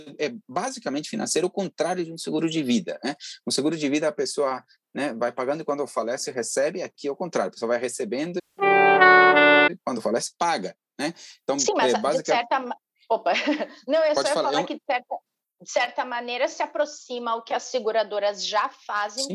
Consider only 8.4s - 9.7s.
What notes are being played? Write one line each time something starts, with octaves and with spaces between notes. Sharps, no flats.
F#2 D3 F#3 G4
F#4
D4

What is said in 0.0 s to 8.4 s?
é basicamente financeiro o contrário de um seguro de vida, né? Um seguro de vida a pessoa né, vai pagando e quando falece recebe, aqui é o contrário, a pessoa vai recebendo